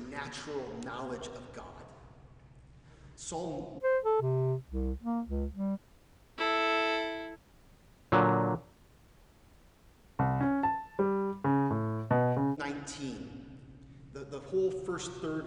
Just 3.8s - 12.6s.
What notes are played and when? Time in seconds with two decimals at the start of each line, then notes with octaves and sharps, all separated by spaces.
3.83 C5
4.04 A4
4.21 C3
4.68 C2
5.03 A#3
5.26 C#2
5.54 G3
6.38 E4 A4
8.12 A#2 D3 F#3
10.19 C2
10.41 C#4
10.63 A5
10.99 G3
11.44 C#3
11.70 A2
12.11 B2
12.37 C#3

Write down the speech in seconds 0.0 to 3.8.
natural knowledge of God. Psalm